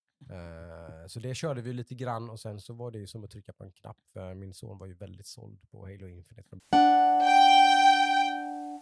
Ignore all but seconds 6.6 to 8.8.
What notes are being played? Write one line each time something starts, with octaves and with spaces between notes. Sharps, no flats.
D4 F#5
G5